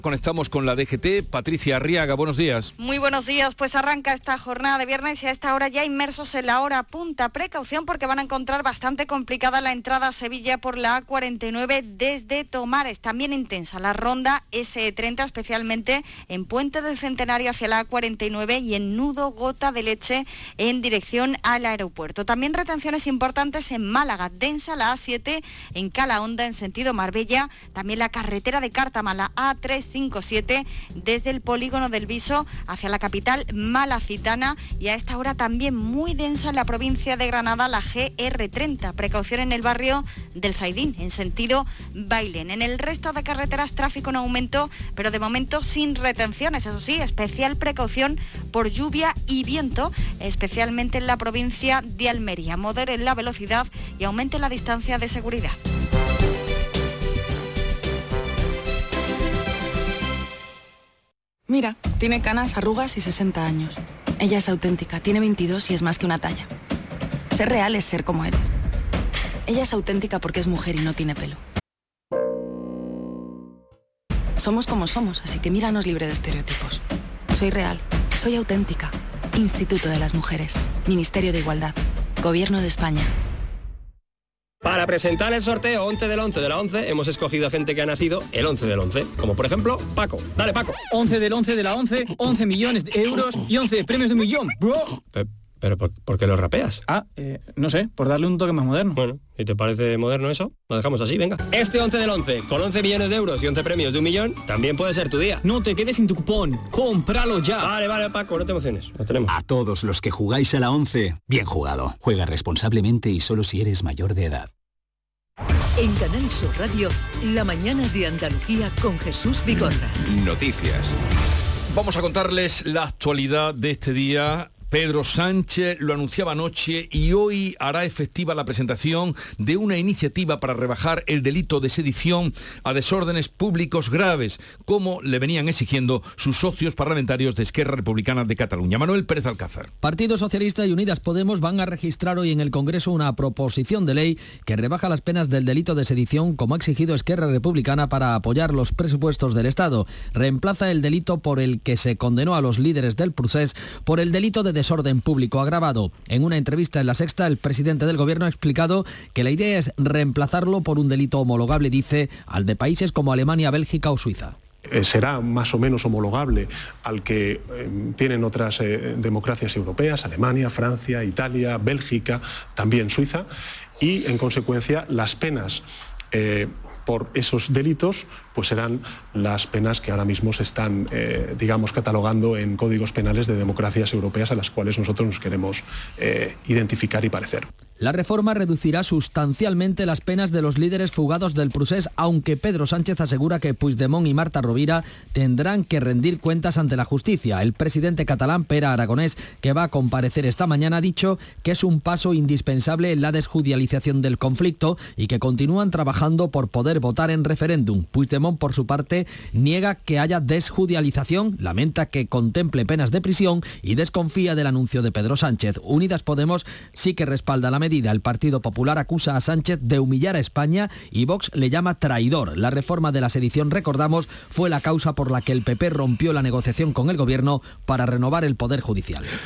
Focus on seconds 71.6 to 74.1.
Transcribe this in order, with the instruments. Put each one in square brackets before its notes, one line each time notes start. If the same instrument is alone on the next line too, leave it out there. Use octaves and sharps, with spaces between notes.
[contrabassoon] B1 [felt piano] A#4 C5 D5